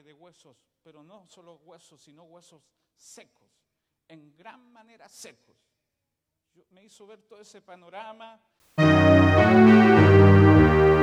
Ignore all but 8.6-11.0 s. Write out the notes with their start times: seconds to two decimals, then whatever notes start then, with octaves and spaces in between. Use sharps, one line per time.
8.78 F#2 D#3 D#5
9.36 A2 F#4
9.66 G4
9.96 G2 D#3 G4
10.55 D#2 D#3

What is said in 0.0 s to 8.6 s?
de huesos, pero no solo huesos, sino huesos secos en gran manera secos. me hizo ver todo ese panorama